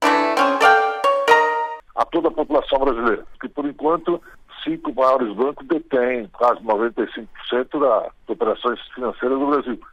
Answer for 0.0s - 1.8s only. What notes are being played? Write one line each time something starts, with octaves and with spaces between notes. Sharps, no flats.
E3 A3 D4 E4
C4 C#4 G#4
A4 D5 F5 G5
C#5
A#4 D#5 A#5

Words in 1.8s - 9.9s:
a toda a população brasileira. Porque, por enquanto, cinco maiores bancos detêm quase 95% das operações financeiras do Brasil.